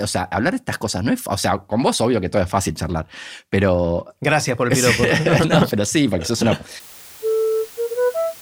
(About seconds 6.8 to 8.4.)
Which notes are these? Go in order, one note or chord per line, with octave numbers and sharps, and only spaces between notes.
A4
A#4
A#4
B4
E5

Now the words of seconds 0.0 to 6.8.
O sea, hablar de estas cosas no es. O sea, con vos, obvio que todo es fácil charlar. Pero. Gracias por el piropo. no, pero sí, porque eso es una.